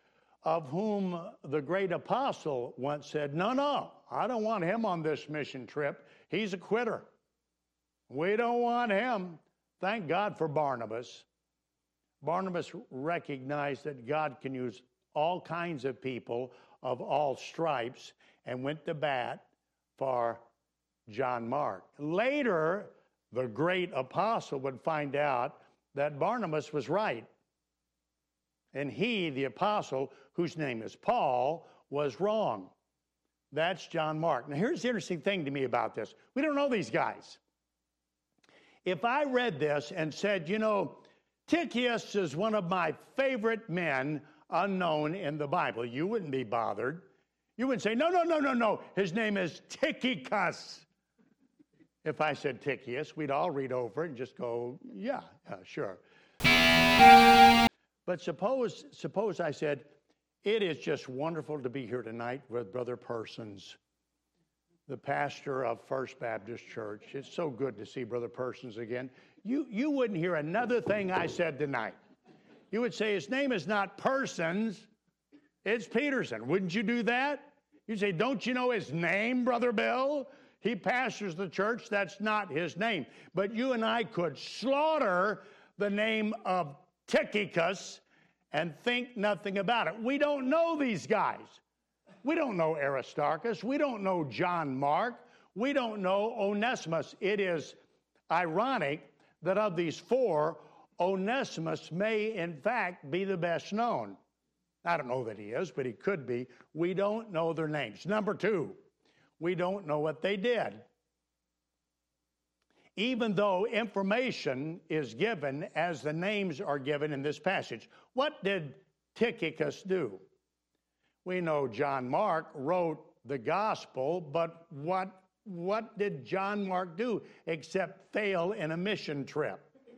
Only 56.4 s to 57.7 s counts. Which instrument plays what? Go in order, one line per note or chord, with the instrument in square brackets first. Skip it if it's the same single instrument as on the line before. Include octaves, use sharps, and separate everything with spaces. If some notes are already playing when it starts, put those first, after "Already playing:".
[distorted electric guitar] B3 E4
[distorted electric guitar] A#3 [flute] G5